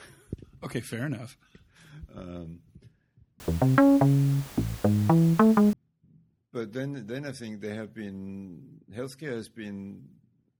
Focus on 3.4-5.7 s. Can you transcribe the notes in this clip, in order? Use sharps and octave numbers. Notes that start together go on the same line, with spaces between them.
E2
C3
C#4
C#3
A1
G#2
E3
A3
G#3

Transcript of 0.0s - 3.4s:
okay, fair enough. Um,